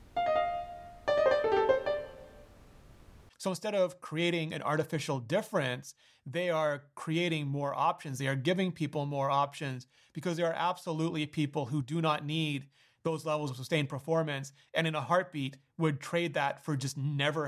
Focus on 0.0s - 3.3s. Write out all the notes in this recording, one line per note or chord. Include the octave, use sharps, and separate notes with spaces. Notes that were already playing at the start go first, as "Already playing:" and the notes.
F5
D#5
F5
D5
D#5
C5
D5
A4
G4
A4
C5
D5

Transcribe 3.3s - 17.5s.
So instead of creating an artificial difference, they are creating more options. They are giving people more options because there are absolutely people who do not need those levels of sustained performance and in a heartbeat would trade that for just never